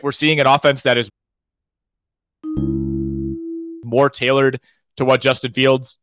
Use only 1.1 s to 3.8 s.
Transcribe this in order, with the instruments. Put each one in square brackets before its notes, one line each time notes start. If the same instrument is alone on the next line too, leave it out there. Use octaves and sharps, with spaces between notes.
[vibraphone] D#4
[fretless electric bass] C#2 [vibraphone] E4